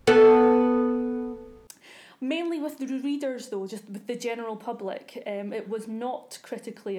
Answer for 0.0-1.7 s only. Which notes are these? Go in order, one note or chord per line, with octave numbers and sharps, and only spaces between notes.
B3 A4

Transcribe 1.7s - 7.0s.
Mainly with the readers, though, just with the general public, um, it was not critically